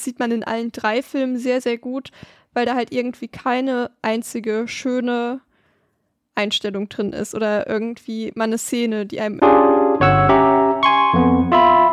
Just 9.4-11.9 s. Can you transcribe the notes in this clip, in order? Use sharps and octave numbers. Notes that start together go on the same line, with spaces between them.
C#4 D4 F4 G4 G#4
G1 C#5 F#5 E6
C#4 G4 E5 A#5
G#5 C6 C#6
F2 B3
F4 E5 B5